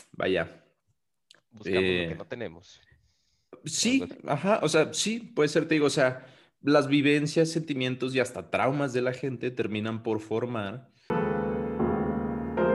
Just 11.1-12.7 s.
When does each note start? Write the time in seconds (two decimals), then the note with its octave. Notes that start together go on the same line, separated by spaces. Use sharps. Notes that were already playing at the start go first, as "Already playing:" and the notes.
Already playing: D#2 C#3 F3 G#3 A4 B4
11.79 D#2 C#3 F3 G#3
12.57 F3 G#3 A#4 C5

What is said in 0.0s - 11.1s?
vaya. Buscamos lo que eh, no tenemos. Sí, ajá, o sea, sí, puede ser, te digo, o sea, las vivencias, sentimientos y hasta traumas de la gente terminan por formar